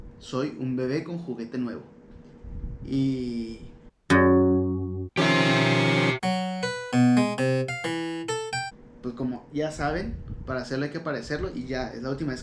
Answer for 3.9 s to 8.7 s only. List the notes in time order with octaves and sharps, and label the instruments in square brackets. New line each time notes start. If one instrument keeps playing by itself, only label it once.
[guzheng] F#2
[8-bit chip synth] D#3 F3 C#4 [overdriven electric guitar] G4 E5
[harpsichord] F#3
B4
B2
G#3
C3
F5
E3
A4
G5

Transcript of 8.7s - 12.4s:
pues como ya saben, para hacerlo hay que parecerlo y ya, es la última vez